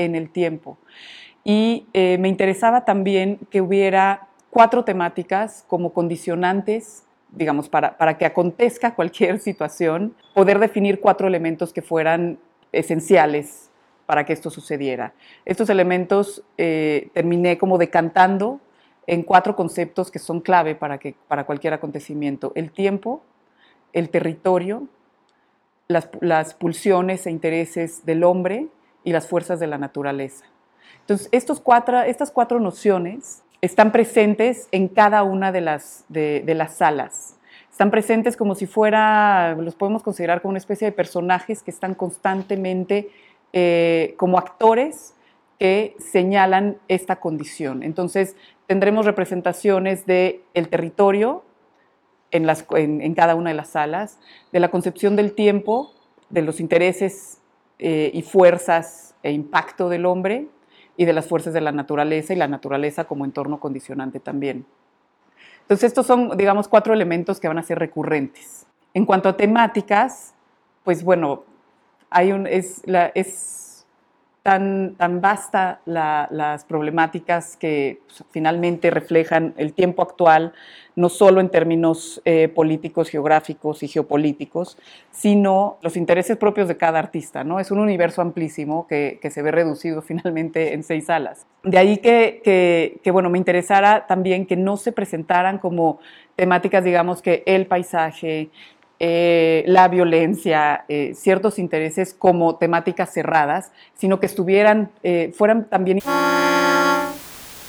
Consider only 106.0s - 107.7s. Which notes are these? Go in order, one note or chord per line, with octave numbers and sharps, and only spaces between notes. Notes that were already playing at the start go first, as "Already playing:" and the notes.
F3 C#4 D4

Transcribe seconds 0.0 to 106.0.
en el tiempo. Y eh, me interesaba también que hubiera cuatro temáticas como condicionantes, digamos, para, para que acontezca cualquier situación, poder definir cuatro elementos que fueran esenciales para que esto sucediera. Estos elementos eh, terminé como decantando en cuatro conceptos que son clave para, que, para cualquier acontecimiento. El tiempo, el territorio, las, pulsiones e intereses del hombre y las fuerzas de la naturaleza. Entonces, estos cuatro, estas cuatro nociones están presentes en cada una de las, de, las salas. Están presentes como si fuera, los podemos considerar como una especie de personajes que están constantemente eh, como actores que señalan esta condición. Entonces, tendremos representaciones del el territorio en, cada una de las salas, de la concepción del tiempo, de los intereses eh, y fuerzas e impacto del hombre y de las fuerzas de la naturaleza y la naturaleza como entorno condicionante también. Entonces estos son, digamos, cuatro elementos que van a ser recurrentes. En cuanto a temáticas, pues bueno, hay un, es tan, tan vasta las problemáticas que pues, finalmente reflejan el tiempo actual, no solo en términos eh, políticos, geográficos y geopolíticos, sino los intereses propios de cada artista. ¿no? Es un universo amplísimo que, se ve reducido finalmente en seis salas. De ahí que, que, que, bueno, me interesara también que no se presentaran como temáticas, digamos, que el paisaje, eh, la violencia, eh, ciertos intereses como temáticas cerradas, sino que estuvieran, eh, fueran también